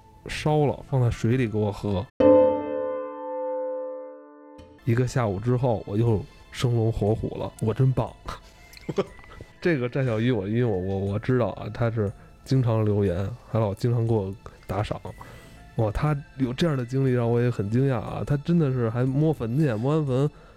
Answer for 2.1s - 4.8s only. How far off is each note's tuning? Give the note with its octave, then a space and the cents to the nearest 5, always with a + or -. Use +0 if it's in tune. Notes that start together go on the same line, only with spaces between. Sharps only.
D4 +5 A4 +0 C5 -30